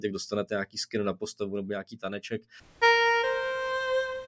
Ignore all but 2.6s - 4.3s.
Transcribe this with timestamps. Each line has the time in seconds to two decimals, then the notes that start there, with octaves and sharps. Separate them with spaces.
2.82 A#4
3.24 C5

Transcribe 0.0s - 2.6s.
tak dostanete nějaký skin na postavu nebo nějaký taneček